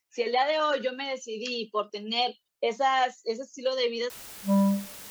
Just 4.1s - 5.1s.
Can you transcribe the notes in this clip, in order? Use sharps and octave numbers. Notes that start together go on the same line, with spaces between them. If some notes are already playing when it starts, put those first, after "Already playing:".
G3